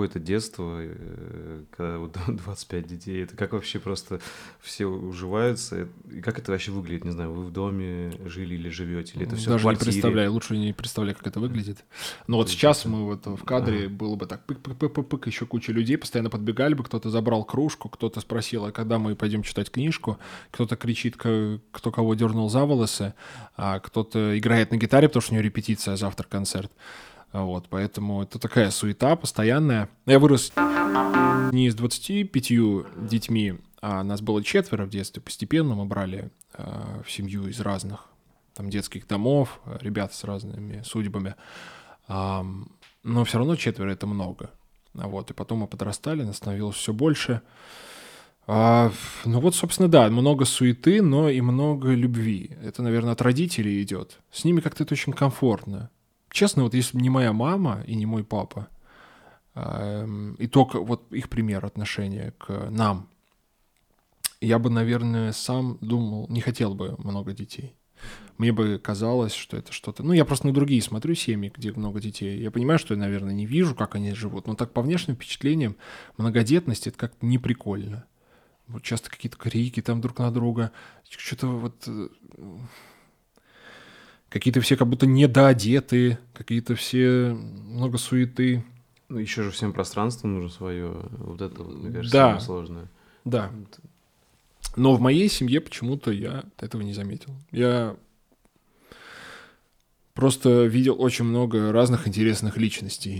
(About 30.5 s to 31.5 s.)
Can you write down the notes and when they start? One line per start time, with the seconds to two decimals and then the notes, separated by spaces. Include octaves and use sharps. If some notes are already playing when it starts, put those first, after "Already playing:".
30.57 F3 D4
30.76 F3
30.85 G3
30.95 C3
31.14 C3 F3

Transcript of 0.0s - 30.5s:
это детство, э, когда вот 25 детей, это как вообще просто все уживаются, и как это вообще выглядит, не знаю, вы в доме жили или живете, или это все Даже в квартире? не представляю, лучше не представляю, как это выглядит. Но вот сейчас мы вот в кадре ага. было бы так, пык-пык-пык-пык, еще куча людей, постоянно подбегали бы, кто-то забрал кружку, кто-то спросил, а когда мы пойдем читать книжку, кто-то кричит, кто кого дернул за волосы, а кто-то играет на гитаре, потому что у него репетиция, завтра концерт. Вот, поэтому это такая суета постоянная. Я вырос